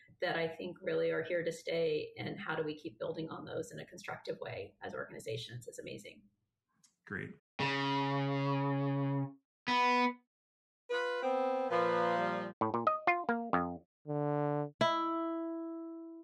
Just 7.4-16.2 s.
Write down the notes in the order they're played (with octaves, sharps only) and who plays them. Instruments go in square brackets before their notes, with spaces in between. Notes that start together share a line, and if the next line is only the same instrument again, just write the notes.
[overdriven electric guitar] C#3
B3
[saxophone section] F4 B4
B3 C4
[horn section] A#2 F3 [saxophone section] B4
[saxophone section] G3
[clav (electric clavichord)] A2
A#2
D#5
F4
A#3
F2
[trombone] D3
[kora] E4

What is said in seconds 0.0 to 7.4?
that I think really are here to stay. And how do we keep building on those in a constructive way as organizations is amazing. Great.